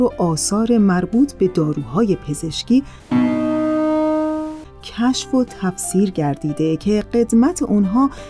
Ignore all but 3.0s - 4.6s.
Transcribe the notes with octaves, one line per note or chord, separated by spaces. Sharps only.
B2 D#4